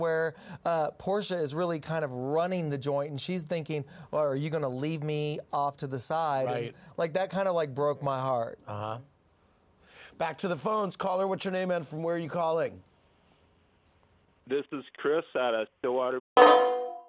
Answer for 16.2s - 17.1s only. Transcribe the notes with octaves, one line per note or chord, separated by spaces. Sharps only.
B3 D#4 F4